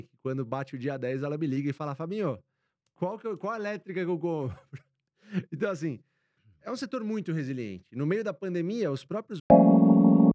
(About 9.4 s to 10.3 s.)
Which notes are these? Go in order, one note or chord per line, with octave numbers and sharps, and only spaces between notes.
F3 G3 A3 A#3 C#4